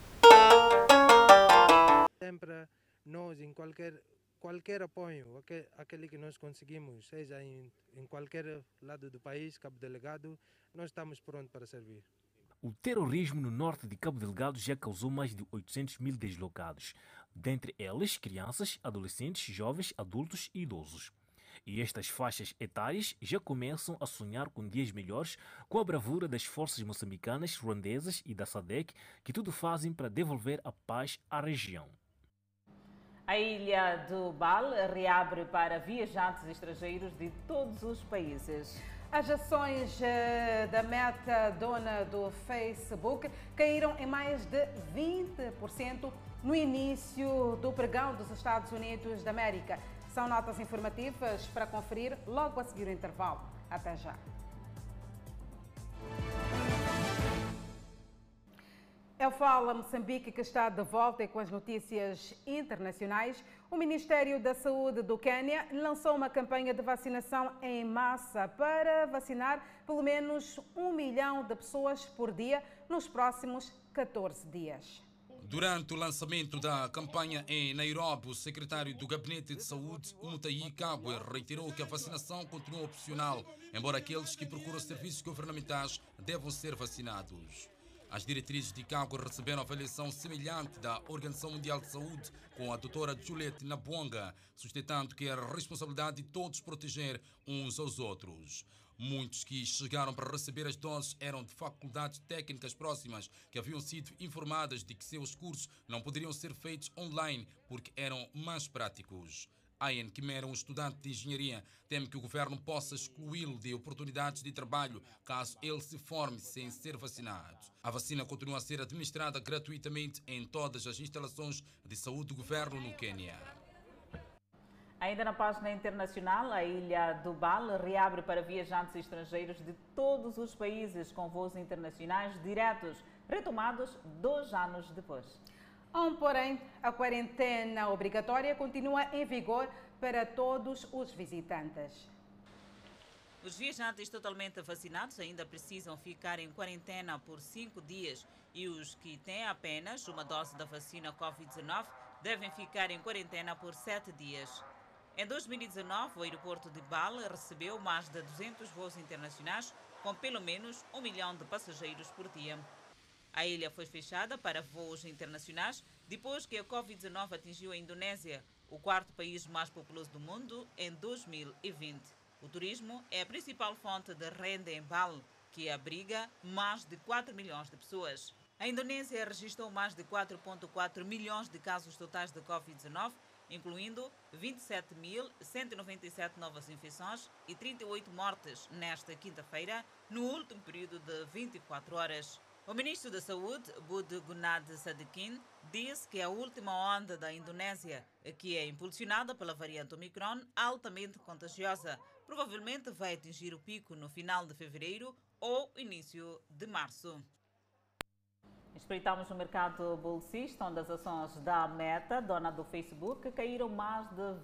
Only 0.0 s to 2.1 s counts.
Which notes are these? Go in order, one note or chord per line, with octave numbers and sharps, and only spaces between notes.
A#4
C#3 A3 A4
A#3 A#4
G3 A#3
C#4 C#5
C#3 A#3 A#4
G3 G4
F3 G3 A#3 F4
E3 E4
D3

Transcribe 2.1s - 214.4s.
Sempre nós, em qualquer, qualquer apoio, aquele que nós conseguimos, seja em, em qualquer lado do país, Cabo Delegado, nós estamos prontos para servir. O terrorismo no norte de Cabo Delgado já causou mais de 800 mil deslocados, dentre eles crianças, adolescentes, jovens, adultos e idosos. E estas faixas etárias já começam a sonhar com dias melhores com a bravura das forças moçambicanas, ruandesas e da SADEC, que tudo fazem para devolver a paz à região. A ilha do Bal reabre para viajantes estrangeiros de todos os países. As ações eh, da Meta, dona do Facebook, caíram em mais de 20% no início do pregão dos Estados Unidos da América. São notas informativas para conferir logo a seguir o intervalo. Até já. É o Fala Moçambique que está de volta e com as notícias internacionais. O Ministério da Saúde do Quênia lançou uma campanha de vacinação em massa para vacinar pelo menos um milhão de pessoas por dia nos próximos 14 dias. Durante o lançamento da campanha em Nairobi, o secretário do Gabinete de Saúde, Mutahi Kagwe, reiterou que a vacinação continua opcional, embora aqueles que procuram serviços governamentais devam ser vacinados. As diretrizes de Cago receberam avaliação semelhante da Organização Mundial de Saúde, com a doutora Juliette Nabonga, sustentando que é a responsabilidade de todos proteger uns aos outros. Muitos que chegaram para receber as doses eram de faculdades técnicas próximas que haviam sido informadas de que seus cursos não poderiam ser feitos online porque eram mais práticos. Ayen Quimera, um estudante de engenharia, teme que o governo possa excluí-lo de oportunidades de trabalho caso ele se forme sem ser vacinado. A vacina continua a ser administrada gratuitamente em todas as instalações de saúde do governo no Quênia. Ainda na página internacional, a ilha do Bal reabre para viajantes estrangeiros de todos os países com voos internacionais diretos, retomados dois anos depois. Um, porém, a quarentena obrigatória continua em vigor para todos os visitantes. Os viajantes totalmente vacinados ainda precisam ficar em quarentena por cinco dias e os que têm apenas uma dose da vacina Covid-19 devem ficar em quarentena por sete dias. Em 2019, o aeroporto de Bale recebeu mais de 200 voos internacionais com pelo menos um milhão de passageiros por dia. A ilha foi fechada para voos internacionais depois que a Covid-19 atingiu a Indonésia, o quarto país mais populoso do mundo, em 2020. O turismo é a principal fonte de renda em Bali, que abriga mais de 4 milhões de pessoas. A Indonésia registrou mais de 4,4 milhões de casos totais de Covid-19, incluindo 27.197 novas infecções e 38 mortes nesta quinta-feira, no último período de 24 horas. O ministro da Saúde, Bud Gunad Sadikin, disse que a última onda da Indonésia, que é impulsionada pela variante Omicron, altamente contagiosa, provavelmente vai atingir o pico no final de fevereiro ou início de março. Espreitamos o mercado bolsista, onde as ações da Meta, dona do Facebook, caíram mais de